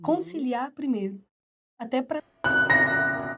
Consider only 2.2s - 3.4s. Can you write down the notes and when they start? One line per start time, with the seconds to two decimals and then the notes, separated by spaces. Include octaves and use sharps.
2.44 F#6
2.70 A#6